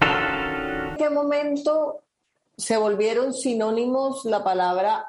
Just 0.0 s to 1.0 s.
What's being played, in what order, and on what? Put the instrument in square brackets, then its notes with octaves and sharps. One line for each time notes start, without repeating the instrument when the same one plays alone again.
[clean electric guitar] D#3 C#4 D4 F4 F#4 A4